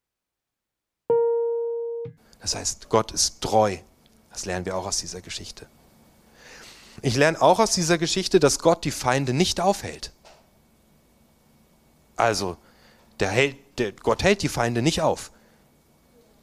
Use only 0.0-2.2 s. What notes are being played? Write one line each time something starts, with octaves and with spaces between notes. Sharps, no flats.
A#4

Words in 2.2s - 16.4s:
Das heißt, Gott ist treu. Das lernen wir auch aus dieser Geschichte. Ich lerne auch aus dieser Geschichte, dass Gott die Feinde nicht aufhält. Also, der hält, der, Gott hält die Feinde nicht auf.